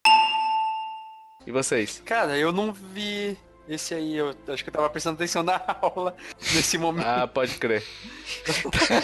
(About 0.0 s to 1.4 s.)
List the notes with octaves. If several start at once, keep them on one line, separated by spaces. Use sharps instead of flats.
A5 F7